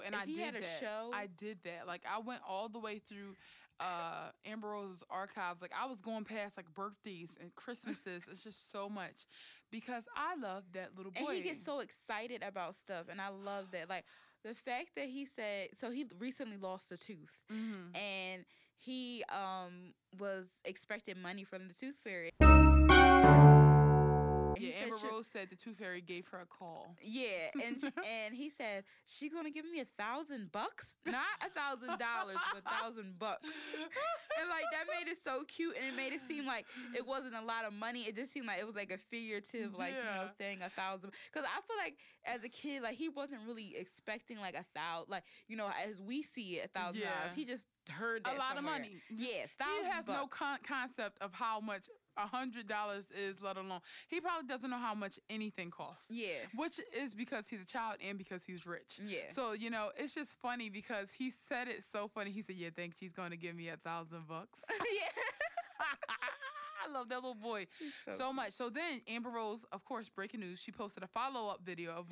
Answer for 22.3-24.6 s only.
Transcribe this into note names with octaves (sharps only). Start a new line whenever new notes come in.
C#2 D#4 E6
C#4 F#4 F#5 G5 C#6 C7
D2 D3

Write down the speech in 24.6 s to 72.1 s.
And Yeah, he said, Amber Rose said the Tooth Fairy gave her a call. Yeah, and and he said she gonna give me a thousand bucks, not a thousand dollars, but a thousand bucks. And like that made it so cute, and it made it seem like it wasn't a lot of money. It just seemed like it was like a figurative, like you know, Yeah. saying a thousand. Because I feel like as a kid, like he wasn't really expecting like a thousand, like you know, as we see it, a thousand dollars. He just heard A that lot of somewhere. money. Mm-hmm. Yeah, He has no con- concept of how much a hundred dollars is, let alone he probably doesn't know how much anything costs. Yeah. Which is because he's a child and because he's rich. Yeah. So, you know, it's just funny because he said it so funny. He said, Yeah, think she's gonna give me a thousand bucks. yeah. I love that little boy so, so much. So then Amber Rose, of course, breaking news, she posted a follow up video of